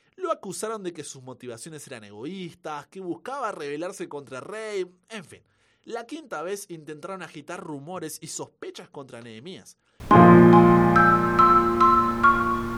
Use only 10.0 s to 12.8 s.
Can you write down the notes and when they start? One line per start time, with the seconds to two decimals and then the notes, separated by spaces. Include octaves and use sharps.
10.11 A#2 F3 G#3 G#5 C6
10.53 G#5 C6
10.96 E6 G6
11.39 C6 E6
11.81 C6 E6
12.23 C#6 F6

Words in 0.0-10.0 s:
Lo acusaron de que sus motivaciones eran egoístas, que buscaba rebelarse contra el rey, en fin. La quinta vez intentaron agitar rumores y sospechas contra Nehemías